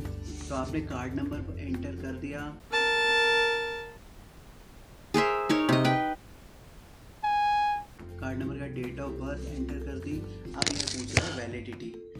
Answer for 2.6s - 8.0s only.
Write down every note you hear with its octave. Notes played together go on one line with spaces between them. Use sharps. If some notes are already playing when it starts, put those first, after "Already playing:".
A#4 A5
G#4 A#4 C5 E5
D#4 A#4 C#5
C3 D#5
B4 G5
G#5